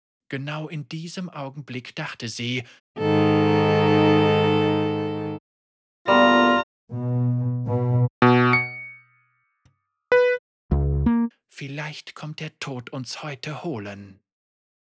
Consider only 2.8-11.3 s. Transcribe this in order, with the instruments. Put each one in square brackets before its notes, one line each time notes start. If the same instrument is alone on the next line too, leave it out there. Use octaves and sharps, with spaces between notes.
[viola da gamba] G#2 D#3 A4
[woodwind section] D2 A#2 B3 [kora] G3 [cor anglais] F4 [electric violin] A#5
[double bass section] B2
B2
[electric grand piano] B2
C#7
B4
[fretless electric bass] C#2
A#3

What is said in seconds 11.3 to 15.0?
vielleicht kommt der Tod uns heute holen.